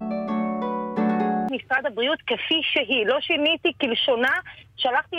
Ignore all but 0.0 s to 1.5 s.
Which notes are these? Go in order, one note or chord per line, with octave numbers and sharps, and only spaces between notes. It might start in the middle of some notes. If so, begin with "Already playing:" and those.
Already playing: F#3 A3 D4 B4 E5
D5
F#3 A3 D4 C#5
B4
F#3 A3 D4 A4
F#4
G#4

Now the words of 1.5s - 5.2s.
משרד הבריאות כפי שהיא, לא שיניתי כלשונה, שלחתי